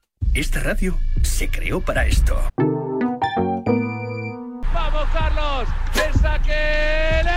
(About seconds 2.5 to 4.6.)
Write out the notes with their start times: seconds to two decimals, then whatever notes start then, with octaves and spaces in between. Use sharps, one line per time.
2.58 C3 D#3 G4 A4
3.01 B3
3.22 G5 A#5 A6
3.37 F#2 F#3 A#3
3.66 A2 A#3 B3 D7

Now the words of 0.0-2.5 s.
Esta radio se creó para esto.